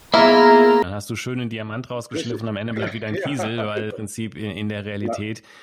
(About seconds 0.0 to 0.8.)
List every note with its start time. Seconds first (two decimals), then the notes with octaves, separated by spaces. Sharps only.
0.14 A#3 B3 E4 F4 G#4 A#5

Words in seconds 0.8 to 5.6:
Dann hast du schön einen Diamant rausgeschliffen, am Ende bleibt wieder ein Kiesel, ja. weil im Prinzip in, in der Realität ja.